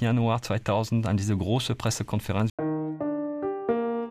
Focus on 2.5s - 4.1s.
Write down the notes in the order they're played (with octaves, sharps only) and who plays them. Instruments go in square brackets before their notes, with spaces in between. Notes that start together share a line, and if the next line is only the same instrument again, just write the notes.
[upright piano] D#3
D4
G4
A#3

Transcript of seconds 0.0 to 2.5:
Januar 2000 an diese große Pressekonferenz.